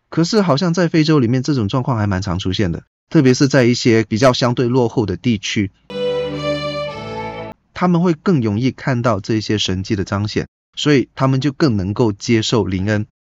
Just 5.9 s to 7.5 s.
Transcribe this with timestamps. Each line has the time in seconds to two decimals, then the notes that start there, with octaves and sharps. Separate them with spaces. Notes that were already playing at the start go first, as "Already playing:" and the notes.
Already playing: D2 D3 G3 B4
6.35 D5
6.89 A1 A2 E3 A4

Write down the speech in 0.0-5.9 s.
可是好像在非洲里面，这种状况还蛮常出现的，特别是在一些比较相对落后的地区，